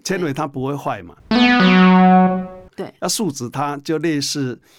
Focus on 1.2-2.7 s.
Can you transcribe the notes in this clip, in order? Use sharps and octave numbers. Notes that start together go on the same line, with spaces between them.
A3
B3
F#3